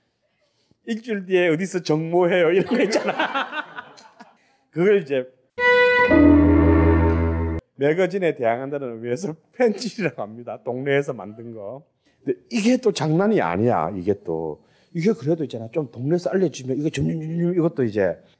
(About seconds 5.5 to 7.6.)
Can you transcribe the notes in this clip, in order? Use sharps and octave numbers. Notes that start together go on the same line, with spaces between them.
B4
E2 D4 E4 D#5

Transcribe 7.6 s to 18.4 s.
매거진에 대항한다는 의미에서 팬질이라고 합니다. 동네에서 만든 거. 근데 이게 또 장난이 아니야. 이게 또 이게 그래도 있잖아. 좀 동네에서 알려주면 이게 점점점 이것도 이제